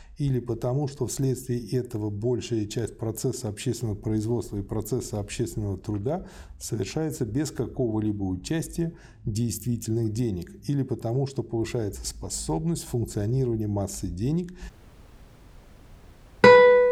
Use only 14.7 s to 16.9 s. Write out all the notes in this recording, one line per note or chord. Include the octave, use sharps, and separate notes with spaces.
B4